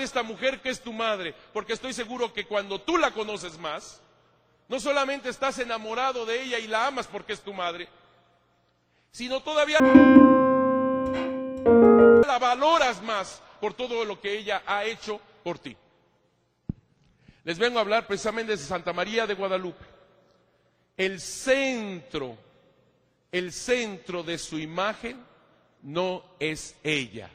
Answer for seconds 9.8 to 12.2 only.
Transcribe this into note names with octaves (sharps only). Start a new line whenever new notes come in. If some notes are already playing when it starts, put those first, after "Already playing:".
Already playing: C4
C4
C4
A#3
G#4
A#4